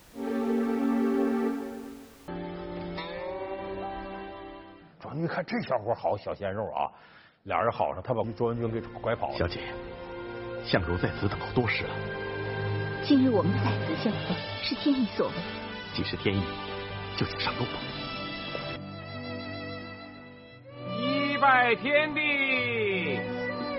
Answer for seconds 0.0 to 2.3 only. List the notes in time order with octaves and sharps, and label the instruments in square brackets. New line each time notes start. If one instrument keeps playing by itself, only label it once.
[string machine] A#3 C#4 G4 A4